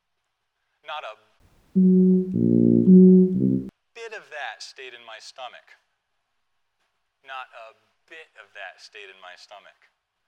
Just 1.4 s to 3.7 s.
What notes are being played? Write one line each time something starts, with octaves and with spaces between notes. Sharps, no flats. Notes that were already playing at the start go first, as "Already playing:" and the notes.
F#3
A#1
F#3
C2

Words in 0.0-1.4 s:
Not a